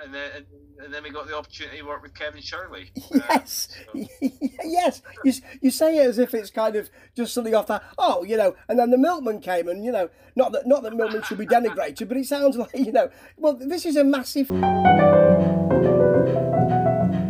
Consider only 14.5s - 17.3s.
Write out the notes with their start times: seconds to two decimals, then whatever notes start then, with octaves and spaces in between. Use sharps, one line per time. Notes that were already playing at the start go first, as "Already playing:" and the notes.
Already playing: F#2 F#3
14.63 G5
14.84 G2 F#5
14.88 E3
14.99 D5
15.13 C5
15.27 F#2 E3
15.70 E2 C3 F#3 C5
15.86 D5
15.99 B4
16.13 E2 C3 E3 C5
16.36 E5
16.53 E5
16.56 E2 B2 F#3 F#5
16.71 F#5
16.86 E5
17.00 F#2 E3 E5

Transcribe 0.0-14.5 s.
and then and, then we got the opportunity to work with Kevin Shirley. Yes. Um, so. yes. You, you say it as if it's kind of just something off that. Oh, you know. And then the Milkman came, and you know, not that not that Milkman should be denigrated, but it sounds like you know. Well, this is a massive